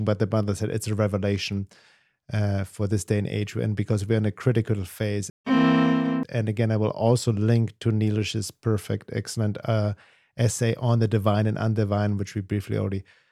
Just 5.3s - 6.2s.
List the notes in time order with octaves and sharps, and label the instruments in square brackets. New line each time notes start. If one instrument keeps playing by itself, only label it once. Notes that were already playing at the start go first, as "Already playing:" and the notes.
[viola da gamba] E3 A#3 C4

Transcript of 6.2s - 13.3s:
And again, I will also link to Neelesh's perfect, excellent uh, essay on the divine and undivine, which we briefly already